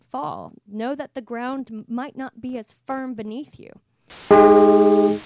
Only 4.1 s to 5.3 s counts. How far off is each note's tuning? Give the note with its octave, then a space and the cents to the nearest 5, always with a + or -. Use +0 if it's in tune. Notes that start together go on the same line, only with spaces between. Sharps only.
G#3 +15 D#4 +0 G4 +45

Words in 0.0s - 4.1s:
fall, know that the ground might not be as firm beneath you.